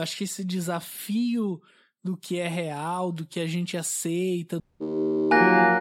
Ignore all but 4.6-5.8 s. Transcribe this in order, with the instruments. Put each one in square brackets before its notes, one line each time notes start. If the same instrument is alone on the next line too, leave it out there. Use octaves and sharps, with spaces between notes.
[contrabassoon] D#2
[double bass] F3 F#3 [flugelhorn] A#3 [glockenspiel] G#5 F#6 A#6